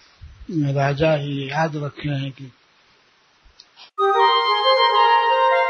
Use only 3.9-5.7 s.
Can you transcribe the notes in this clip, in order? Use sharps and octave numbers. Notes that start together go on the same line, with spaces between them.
G4 D#6
A#4 D#6
C6
G#4
C5
A#4
G#4
A#5
A#4
C5
F5